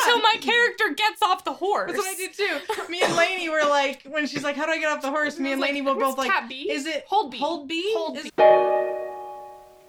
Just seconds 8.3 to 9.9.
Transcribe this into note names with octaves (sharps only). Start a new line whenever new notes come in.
F#4 D5 D#5 G#5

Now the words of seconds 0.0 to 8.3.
until my character gets off the horse. That's what I did too. Me and Lainey were like, when she's like, "How do I get off the horse?" Me and Lainey were both like, B? "Is it hold B? hold B? Hold is B.